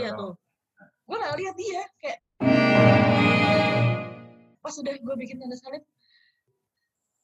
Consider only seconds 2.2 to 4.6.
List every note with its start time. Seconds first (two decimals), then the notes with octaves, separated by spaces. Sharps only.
2.40 G#2 C3 A#3 D4 G4
2.69 G#2
2.75 G2 A#2
3.08 G2 F3 A#3 D4 G#4 D#5
3.43 G#2
3.71 A#2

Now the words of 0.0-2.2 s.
iya belakang. tuh. Gue nggak lihat dia kayak